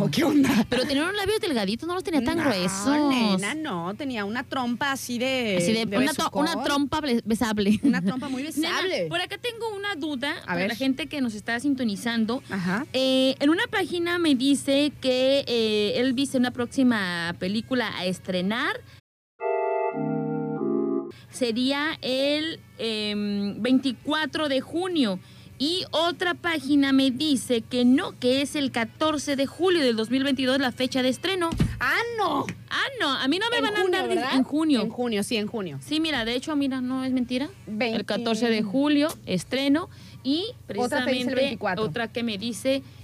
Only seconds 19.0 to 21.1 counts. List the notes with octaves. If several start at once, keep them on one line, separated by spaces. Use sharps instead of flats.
G4 G#4 A#4 E5 F5 A5
D#3 A3 C4 D4 A#4
A3 C#4 F4 G4 G#4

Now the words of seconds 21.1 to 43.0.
sería el em, 24 de junio. Y otra página me dice que no, que es el 14 de julio del 2022 la fecha de estreno. ¡Ah, no! Ah, no, a mí no me En van a andar ¿verdad? en junio. En junio, sí, en junio. Sí, mira, de hecho, mira, no es mentira. Veinte- El 14 de julio, estreno. Y Otra el precisamente 24. otra que me dice